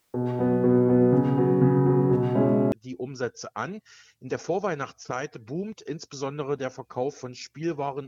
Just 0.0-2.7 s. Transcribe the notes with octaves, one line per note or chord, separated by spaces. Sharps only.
B2
F#3 B3
B2
F#3 B3
C#3
F#3 B3
C#3
F#3 B3
B2
G#3 C#4 E4 G#4